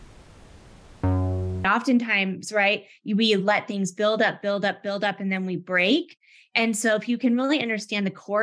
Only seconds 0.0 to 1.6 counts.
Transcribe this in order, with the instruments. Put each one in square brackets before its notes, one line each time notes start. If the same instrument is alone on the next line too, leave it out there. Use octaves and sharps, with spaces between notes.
[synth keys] F#2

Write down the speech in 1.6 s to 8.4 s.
oftentimes, right, we let things build up, build up, build up, and then we break. And so, if you can really understand the core